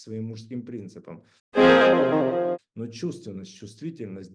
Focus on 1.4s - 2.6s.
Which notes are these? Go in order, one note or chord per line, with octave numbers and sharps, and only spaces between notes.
F3 G#3 C4 G#4 C5
A#3
G#3
F3
D#3
C3
D#3
C3
F3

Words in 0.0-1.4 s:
своим мужским принципам,